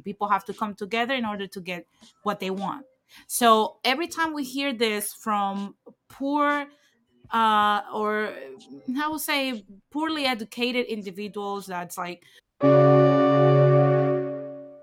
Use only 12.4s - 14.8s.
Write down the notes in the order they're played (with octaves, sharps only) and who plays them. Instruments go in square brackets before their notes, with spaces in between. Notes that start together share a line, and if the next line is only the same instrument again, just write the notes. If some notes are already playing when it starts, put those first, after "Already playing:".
[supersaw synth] C#3 F#4 [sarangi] D5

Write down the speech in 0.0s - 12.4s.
People have to come together in order to get what they want. So every time we hear this from poor uh, or I would say poorly educated individuals that's like